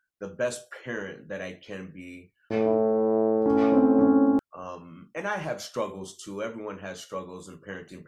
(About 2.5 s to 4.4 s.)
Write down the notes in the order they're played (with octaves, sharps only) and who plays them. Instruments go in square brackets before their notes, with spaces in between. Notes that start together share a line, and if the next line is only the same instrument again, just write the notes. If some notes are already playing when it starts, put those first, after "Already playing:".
Already playing: [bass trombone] A2
[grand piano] E4
C#4
C4
C#4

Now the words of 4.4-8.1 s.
Um, and I have struggles too. Everyone has struggles in parenting.